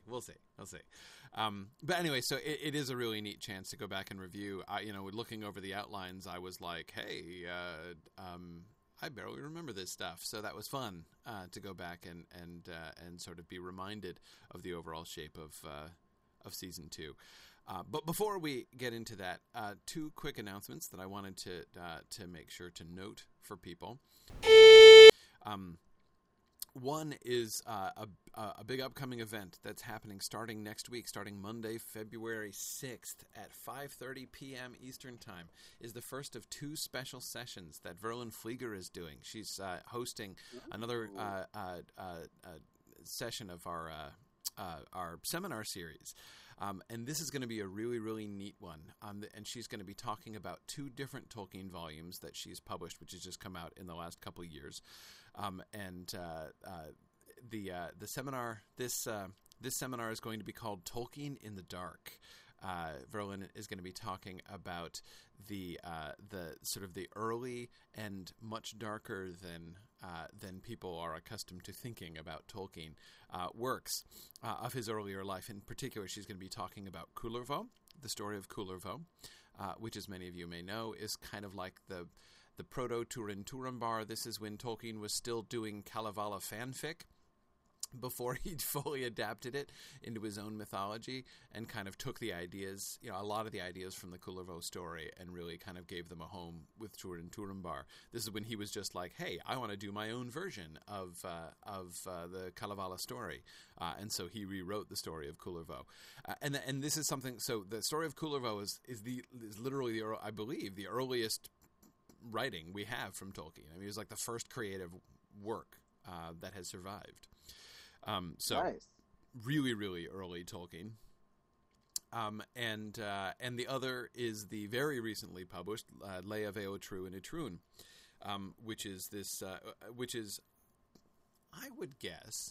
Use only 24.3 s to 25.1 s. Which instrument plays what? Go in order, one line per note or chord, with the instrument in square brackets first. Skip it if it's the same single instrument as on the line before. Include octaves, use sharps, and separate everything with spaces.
[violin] A4